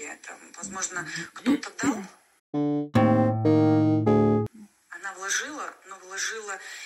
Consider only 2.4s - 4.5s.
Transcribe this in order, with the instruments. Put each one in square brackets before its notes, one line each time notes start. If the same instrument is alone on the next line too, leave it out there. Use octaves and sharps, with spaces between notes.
[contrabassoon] D3
[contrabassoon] D#2 [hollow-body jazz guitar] A2 [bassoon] C4
[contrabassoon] D#3 [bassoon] A#3
[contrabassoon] D2 [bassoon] G#4